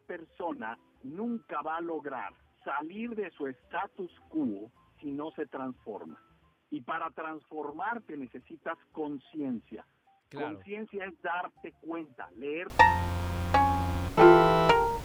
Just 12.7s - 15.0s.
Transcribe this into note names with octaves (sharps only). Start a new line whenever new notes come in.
F2 A5 A#5
C#4
E3 F4 G4 A4 B4 E5
A#4